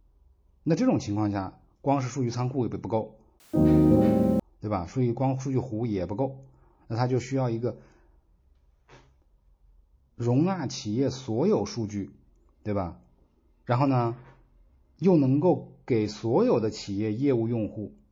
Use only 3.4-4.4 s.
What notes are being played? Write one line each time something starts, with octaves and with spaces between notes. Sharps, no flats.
D#2 D#3 F#3 C4 D#4
A2 G3 C4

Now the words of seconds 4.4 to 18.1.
对吧？所以光数据湖也不够，那它就需要一个容纳企业所有数据，对吧？然后呢，又能够给所有的企业业务用户、